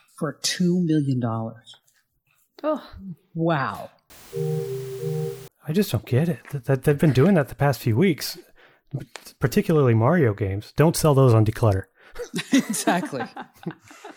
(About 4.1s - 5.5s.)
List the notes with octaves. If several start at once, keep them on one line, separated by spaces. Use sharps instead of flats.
C3 D#3
C3
C3 D#3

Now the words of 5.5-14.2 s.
I just don't get it. That, that they've been doing that the past few weeks, particularly Mario games. Don't sell those on Decluttr. Exactly.